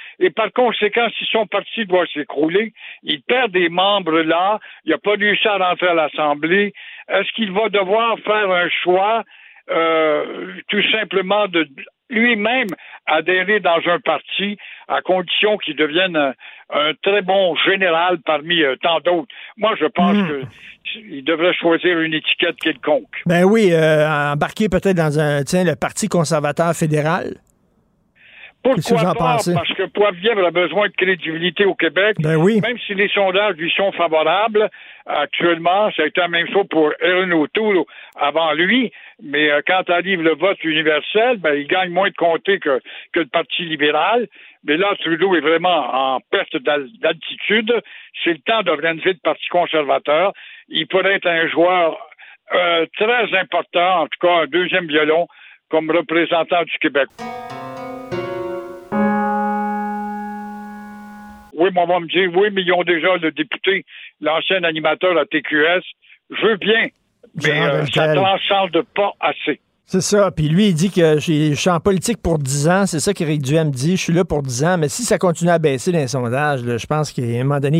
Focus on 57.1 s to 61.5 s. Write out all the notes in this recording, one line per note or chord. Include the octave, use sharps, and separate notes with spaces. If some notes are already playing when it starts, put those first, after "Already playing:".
A#3 B3
C3
B3
F#3 F4
G#3 C#5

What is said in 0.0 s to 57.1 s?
Et par conséquent, si son parti doit s'écrouler, il perd des membres là, il n'a pas réussi à rentrer à l'Assemblée. Est-ce qu'il va devoir faire un choix euh, tout simplement de lui-même adhérer dans un parti à condition qu'il devienne un, très bon général parmi euh, tant d'autres. Moi, je pense hmm. qu'il devrait choisir une étiquette quelconque. Ben oui, euh, embarquer peut-être dans un, tiens, le Parti conservateur fédéral. Pourquoi pas? Parce que Poilievre a besoin de crédibilité au Québec. Ben oui. Même si les sondages lui sont favorables, actuellement, ça a été la même chose pour Erin O'Toole avant lui. Mais euh, quand arrive le vote universel, ben, il gagne moins de comté que, que le Parti libéral. Mais là, Trudeau est vraiment en perte d'altitude. C'est le temps d'organiser le Parti conservateur. Il pourrait être un joueur euh, très important, en tout cas un deuxième violon comme représentant du Québec.